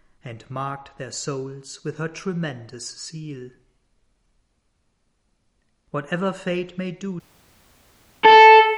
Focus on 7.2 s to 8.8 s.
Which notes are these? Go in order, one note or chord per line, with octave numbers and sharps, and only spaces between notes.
A4